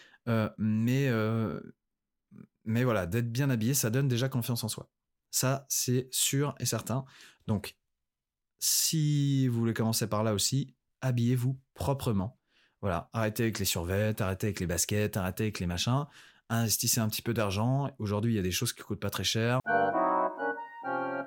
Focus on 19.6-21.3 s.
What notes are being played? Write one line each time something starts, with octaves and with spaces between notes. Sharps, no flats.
G2 D3 A3 A#3 G5 F#6
F#3 C4 D#4 E4 F#4
D3 A#3 C#4 F#6
A#5
C3 F3 C#4 G5 F6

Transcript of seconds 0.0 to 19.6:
Euh, mais, euh, mais voilà, d'être bien habillé, ça donne déjà confiance en soi. Ça, c'est sûr et certain. Donc, si vous voulez commencer par là aussi, habillez-vous proprement. Voilà, arrêtez avec les survêtements, arrêtez avec les baskets, arrêtez avec les machins. Investissez un petit peu d'argent. Aujourd'hui, il y a des choses qui coûtent pas très cher.